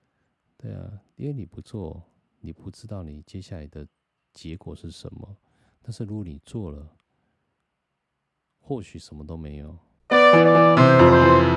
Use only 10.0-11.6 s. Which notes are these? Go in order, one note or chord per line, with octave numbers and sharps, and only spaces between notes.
B3 D5
E3
D5
E3
C3 C5
F2
C5
E3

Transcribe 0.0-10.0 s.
对啊，因为你不做，你不知道你接下来的结果是什么。但是如果你做了，或许什么都没有，